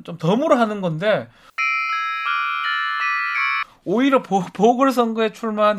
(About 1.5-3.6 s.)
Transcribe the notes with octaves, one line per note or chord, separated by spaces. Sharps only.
E6 A#6 C7 D7 D#7
E6 G#6
D6 F6 F#6
F6 A6 A#6 F#7
D6 B6 D#7
C#6 E6 G#6 C#7 D7